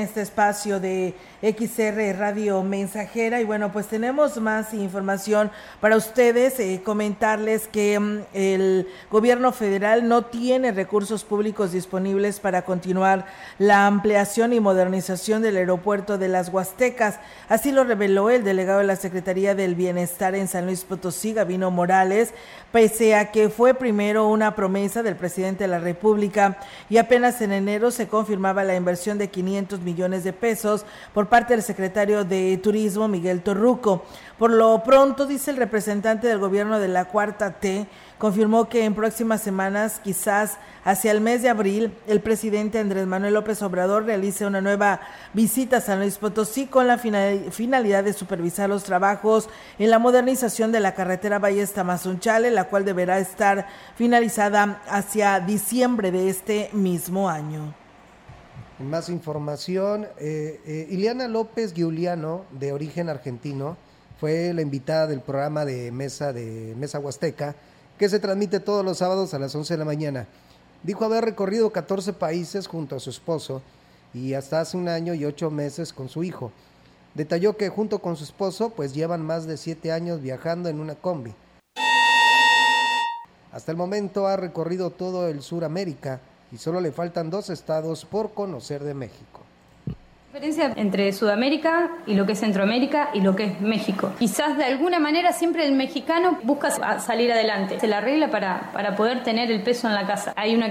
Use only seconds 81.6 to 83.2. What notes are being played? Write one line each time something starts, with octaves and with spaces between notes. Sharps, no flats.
A5 A#5